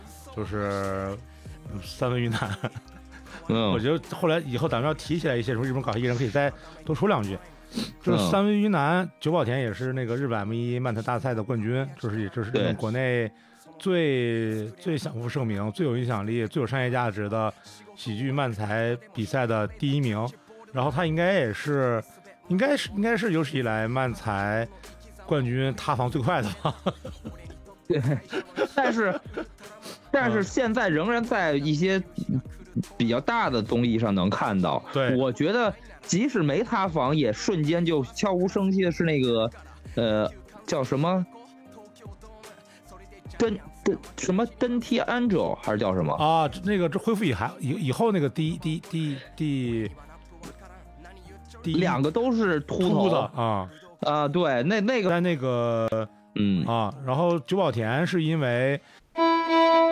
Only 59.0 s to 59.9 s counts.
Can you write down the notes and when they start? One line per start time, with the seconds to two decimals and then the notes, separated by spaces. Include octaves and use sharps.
59.17 E4
59.48 E4